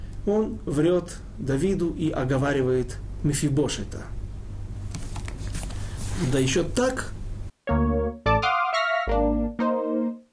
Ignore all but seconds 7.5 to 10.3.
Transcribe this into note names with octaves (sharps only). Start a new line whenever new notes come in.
D2 A#3 C#5
A1 A4 D5 A5 D6
F5 F#5 C6 D6 D#6 F6
E5 F5 C#6 F6 A#6 B6
G#1 A#3 D4
A#3 D#4 C5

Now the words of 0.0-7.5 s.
он врет Давиду и оговаривает Мефибошета. Да еще так